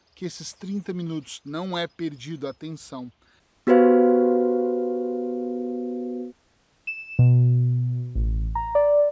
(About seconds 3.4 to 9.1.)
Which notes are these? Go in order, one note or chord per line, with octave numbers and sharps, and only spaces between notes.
B3 F#4 G4 B4 C5 F5
E7
B2
A1
A#5
D5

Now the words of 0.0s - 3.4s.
que esses 30 minutos não é perdido atenção,